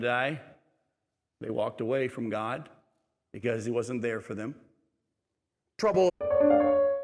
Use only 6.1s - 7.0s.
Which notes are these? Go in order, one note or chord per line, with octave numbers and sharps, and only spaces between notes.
D5
C#5
D4
F5
C#5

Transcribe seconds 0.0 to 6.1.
die, they walked away from God because he wasn't there for them. Trouble